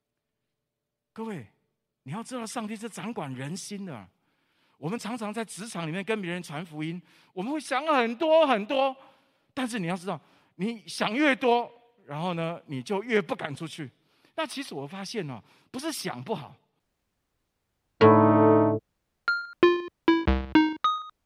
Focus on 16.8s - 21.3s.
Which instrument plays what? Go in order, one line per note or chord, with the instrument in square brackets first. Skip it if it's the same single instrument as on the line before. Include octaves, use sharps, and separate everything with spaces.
[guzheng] A2 [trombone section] D3 A3 D#4
[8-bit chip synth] F6
F4
E4
C2
D#4
D#6